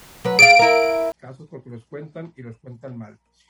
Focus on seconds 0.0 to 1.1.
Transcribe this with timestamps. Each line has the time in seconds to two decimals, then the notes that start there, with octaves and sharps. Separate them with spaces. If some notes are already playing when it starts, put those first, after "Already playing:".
0.25 F#3 B4
0.39 G#4 D5 F5 D7
0.59 E4 A#4